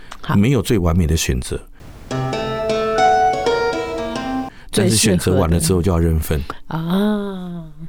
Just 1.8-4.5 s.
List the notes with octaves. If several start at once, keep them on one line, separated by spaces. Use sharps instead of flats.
C3
A3
A3
F#5
C#5
A#4
E4
A#3
C4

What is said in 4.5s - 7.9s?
但是选择完了之后就要认分啊